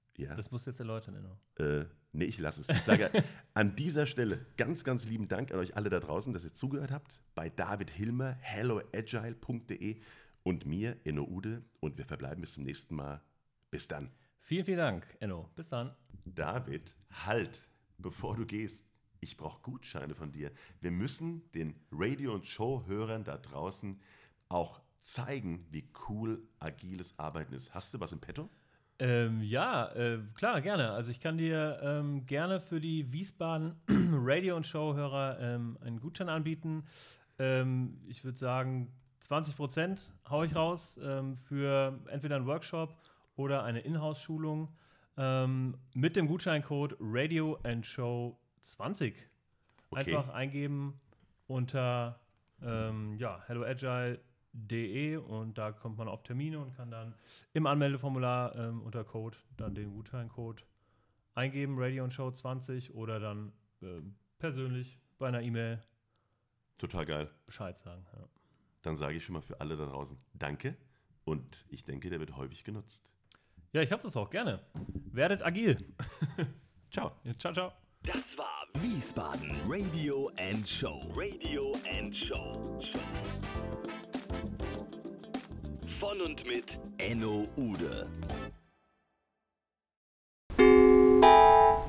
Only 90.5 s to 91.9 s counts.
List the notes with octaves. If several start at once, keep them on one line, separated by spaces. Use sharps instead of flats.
C4 F#4 G#4
A4 E5 G5 G#5 B5